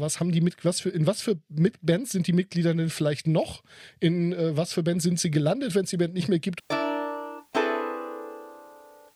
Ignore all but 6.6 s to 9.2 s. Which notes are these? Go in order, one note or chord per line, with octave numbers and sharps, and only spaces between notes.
D4 E4 A#4 D5
C4 D4 E4 G#4 A4 B4